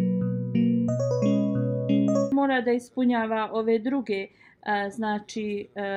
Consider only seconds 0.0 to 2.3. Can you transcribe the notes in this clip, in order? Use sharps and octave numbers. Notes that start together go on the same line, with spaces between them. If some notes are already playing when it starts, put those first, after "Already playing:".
Already playing: B2 F#3 A#3 B4
B2
F#3 A#3
B2 D#5
C#5
B4
G#3 C#4 C#5
B2
G#3 C#4
D#5
C#5